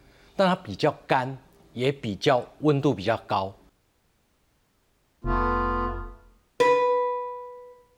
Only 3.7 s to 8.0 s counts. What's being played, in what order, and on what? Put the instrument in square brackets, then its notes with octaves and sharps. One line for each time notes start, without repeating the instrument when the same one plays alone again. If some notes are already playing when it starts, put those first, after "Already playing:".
[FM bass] F1 [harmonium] A3 B3 F4
[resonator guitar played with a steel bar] B4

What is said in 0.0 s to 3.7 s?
但它比较干，也比较温度比较高，